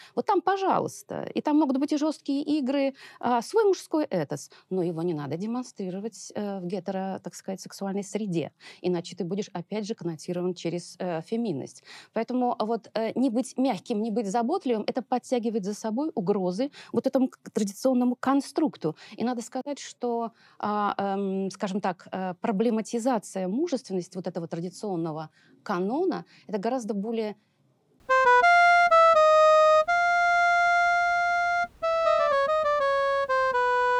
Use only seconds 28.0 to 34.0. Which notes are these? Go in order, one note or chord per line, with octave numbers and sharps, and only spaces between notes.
C5
B4
F5
E5
D#5
F5
E5
D#5
D5
C#5
D#5
D5
C#5
C5
B4